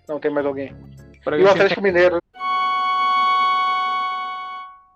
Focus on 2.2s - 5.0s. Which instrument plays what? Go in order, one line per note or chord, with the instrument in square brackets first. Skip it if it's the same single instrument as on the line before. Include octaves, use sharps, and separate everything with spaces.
[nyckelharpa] F#5 C#6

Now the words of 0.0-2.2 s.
Não tem mais alguém. E o Atlético Mineiro.